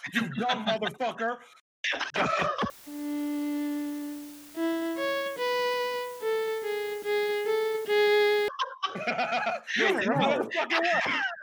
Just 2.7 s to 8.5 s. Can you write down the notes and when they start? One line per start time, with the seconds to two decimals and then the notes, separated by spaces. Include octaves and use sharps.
2.91 D4
4.56 E4
4.98 C#5
5.39 B4
6.22 A4
6.63 G#4
7.04 G#4
7.46 A4
7.87 G#4